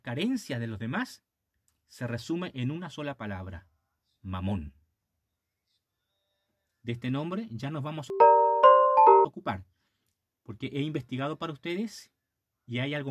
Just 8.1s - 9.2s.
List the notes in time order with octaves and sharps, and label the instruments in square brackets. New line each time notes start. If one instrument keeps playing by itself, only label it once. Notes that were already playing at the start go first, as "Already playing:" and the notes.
Already playing: [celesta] G4
A#4 D5 A#5
C5 D5 C6
A5
G4 A#4 A#5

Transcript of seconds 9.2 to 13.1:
a ocupar, porque he investigado para ustedes y hay algo